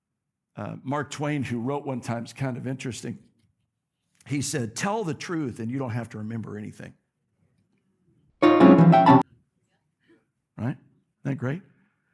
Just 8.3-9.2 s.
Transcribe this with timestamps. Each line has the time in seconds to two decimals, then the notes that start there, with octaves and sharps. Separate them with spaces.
8.43 D#4 F4 C#5
8.60 F#3 G#3 C4 C#4 E4 F4
8.78 E3 F3
8.92 E5 G5
9.06 C3 F#3 C#4 A5 B5